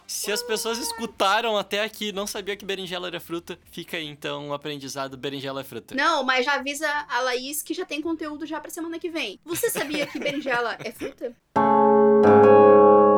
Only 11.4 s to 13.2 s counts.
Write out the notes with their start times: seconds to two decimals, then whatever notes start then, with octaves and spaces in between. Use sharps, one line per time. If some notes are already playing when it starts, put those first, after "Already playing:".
11.56 C#3 A3
12.23 G#2 C#3
12.43 C#5 G#5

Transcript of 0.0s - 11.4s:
Se as pessoas escutaram até aqui e não sabia que berinjela era fruta, fica aí então o aprendizado: berinjela é fruta. Não, mas já avisa a Laís que já tem conteúdo já pra semana que vem. Você sabia que berinjela é fruta?